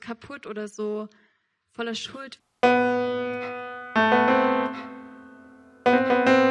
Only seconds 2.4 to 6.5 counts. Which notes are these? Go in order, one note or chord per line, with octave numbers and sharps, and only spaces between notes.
B3
A3
B3
C4
B3
C4
B3
C4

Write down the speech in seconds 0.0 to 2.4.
kaputt oder so voller Schuld